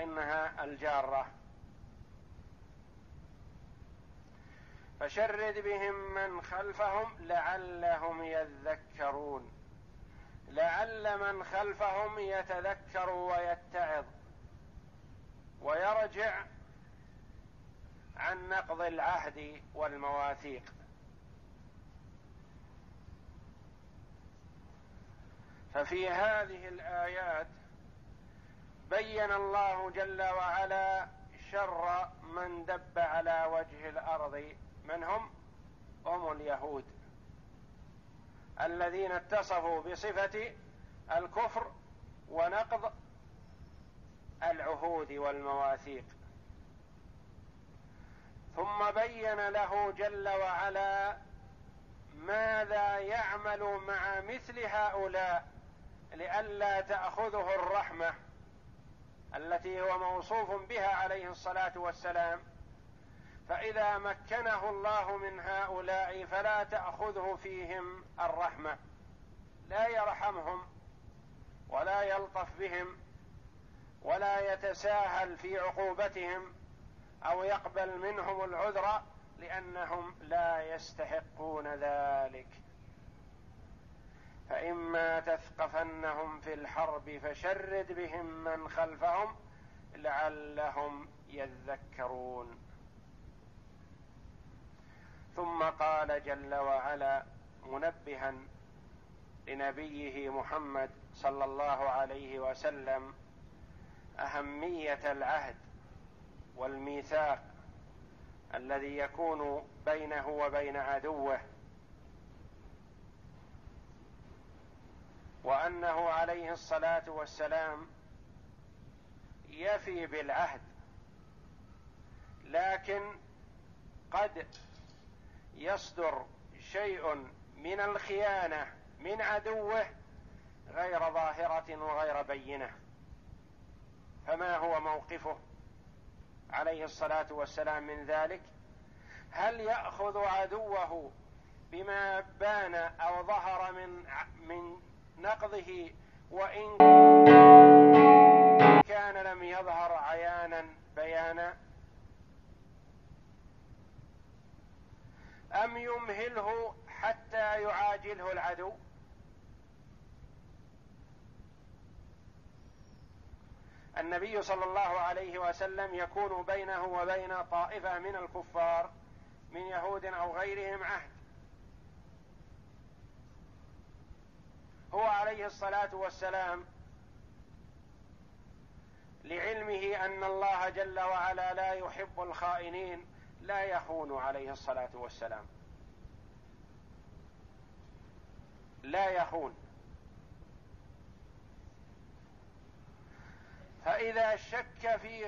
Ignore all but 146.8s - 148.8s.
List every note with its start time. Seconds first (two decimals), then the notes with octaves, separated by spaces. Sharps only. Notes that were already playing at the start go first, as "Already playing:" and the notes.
Already playing: F#3 A3 B3 D4
147.26 D3 F#3 B3 F#4
147.93 F#3 A3 C#4
148.59 C#3 E3 G#3 D4